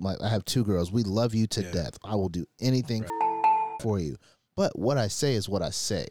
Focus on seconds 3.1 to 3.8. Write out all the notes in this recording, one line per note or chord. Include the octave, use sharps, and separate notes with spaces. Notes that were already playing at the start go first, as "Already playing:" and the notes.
Already playing: E4 A4
A5
A5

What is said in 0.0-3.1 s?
Like I have two girls, we love you to Yeah. death. I will do anything Right.